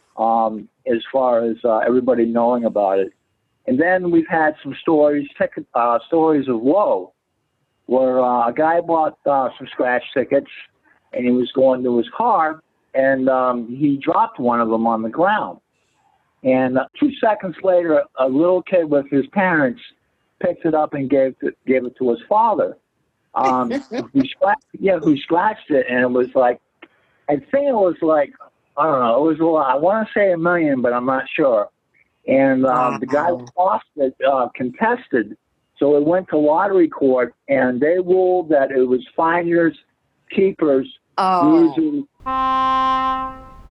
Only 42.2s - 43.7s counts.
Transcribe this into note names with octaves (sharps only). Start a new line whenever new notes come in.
C4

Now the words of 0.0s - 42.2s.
um, as far as everybody knowing about it. And then we've had some stories, ticket, uh, stories of woe, where uh, a guy bought uh, some scratch tickets, and he was going to his car, and um, he dropped one of them on the ground. And uh, two seconds later, a little kid with his parents picked it up and gave it, gave it to his father um, who scratched, yeah, who scratched it, and it was like, I think it was like, I don't know, it was a lot. I want to say a million, but I'm not sure. And um, the guy who lost it uh, contested, so it went to lottery court, and they ruled that it was finders, keepers, Oh, losers,